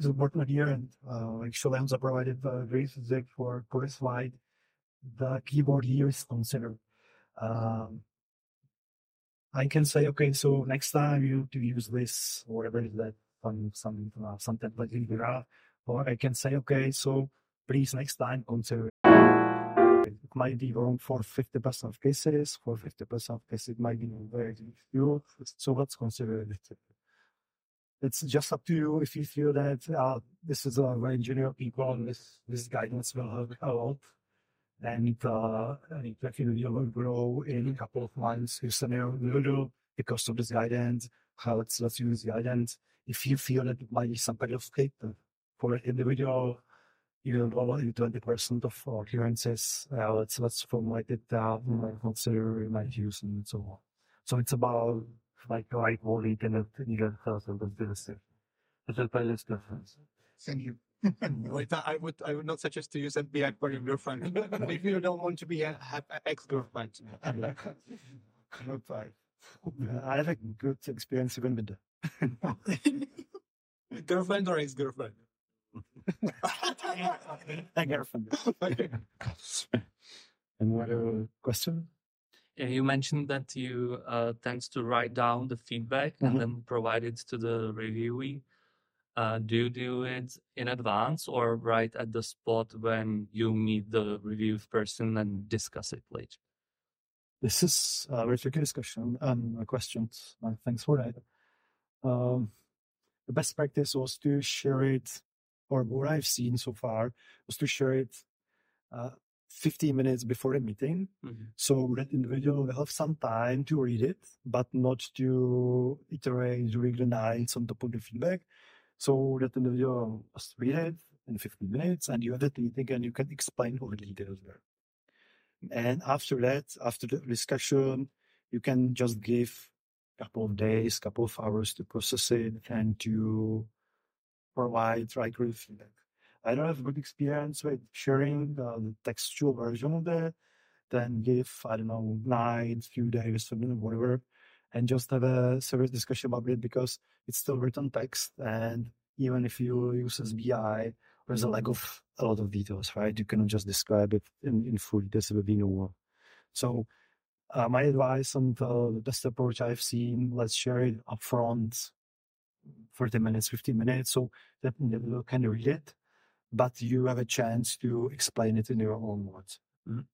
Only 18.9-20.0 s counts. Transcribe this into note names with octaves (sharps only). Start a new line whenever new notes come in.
A#2 F3 G#3 E4 F#4
F4 G4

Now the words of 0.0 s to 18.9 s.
is important here, and uh, actually, Honza provided a great physics for course wide. The keyboard here is considered. Um, I can say, okay, so next time you to use this, or whatever is that, some some uh, some template in Jira, or I can say, okay, so please next time consider